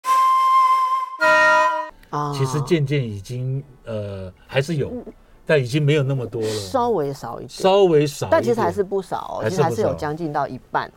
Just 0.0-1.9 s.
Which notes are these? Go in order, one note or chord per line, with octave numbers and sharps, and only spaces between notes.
C6
D#4 B5 F6